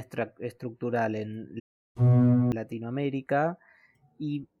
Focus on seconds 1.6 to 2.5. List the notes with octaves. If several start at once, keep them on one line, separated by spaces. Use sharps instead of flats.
B2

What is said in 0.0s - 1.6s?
estructural en